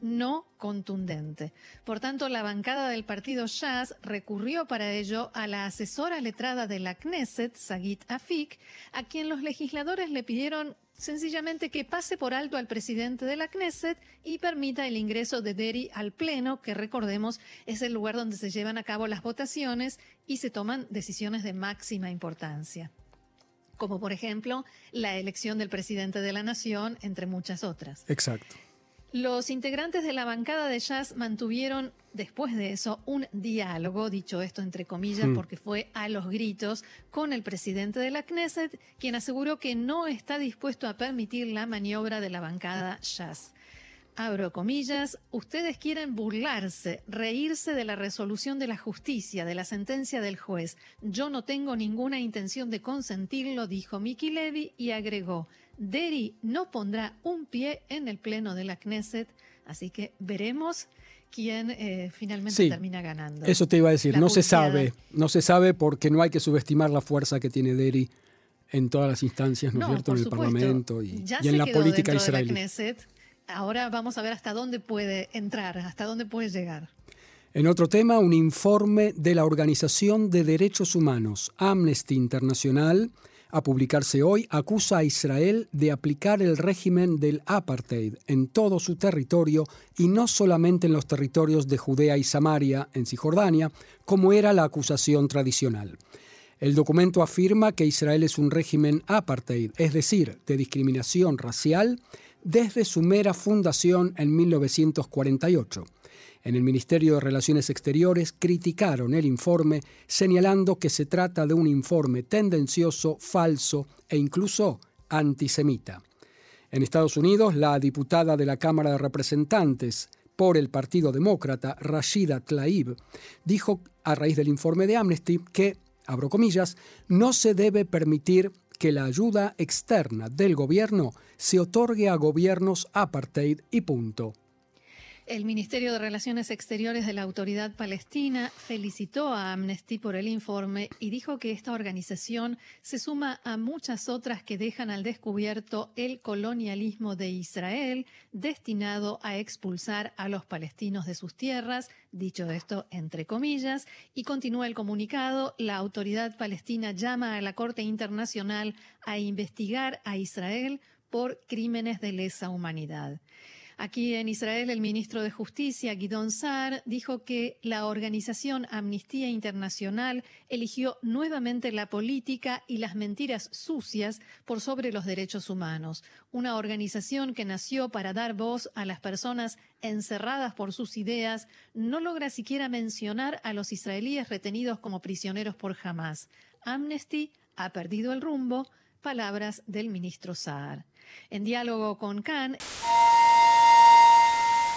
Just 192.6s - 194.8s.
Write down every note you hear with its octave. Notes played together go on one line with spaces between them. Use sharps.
F5 A#5